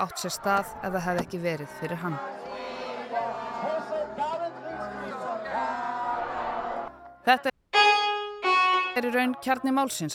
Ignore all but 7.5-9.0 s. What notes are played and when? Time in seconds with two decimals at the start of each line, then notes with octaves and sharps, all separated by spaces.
7.74 G#4
8.43 F#4